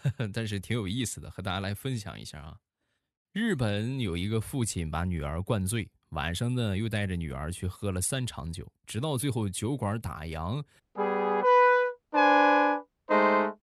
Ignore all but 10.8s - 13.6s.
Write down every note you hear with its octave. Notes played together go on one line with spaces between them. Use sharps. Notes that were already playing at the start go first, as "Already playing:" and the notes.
G3 B3 G#4
B4
D4 B4 C5 G#5
G#3 A3 D#4 C5